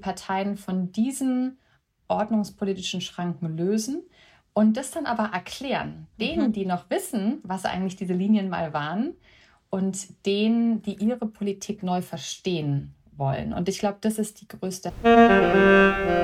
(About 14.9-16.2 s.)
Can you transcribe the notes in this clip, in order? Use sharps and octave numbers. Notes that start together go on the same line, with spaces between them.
A#3
A#3
G3
F3
G3
F3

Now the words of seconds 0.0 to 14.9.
Parteien von diesen ordnungspolitischen Schranken lösen und das dann aber erklären. Denen, mhm. die noch wissen, was eigentlich diese Linien mal waren und denen, die ihre Politik neu verstehen wollen. Und ich glaube, das ist die größte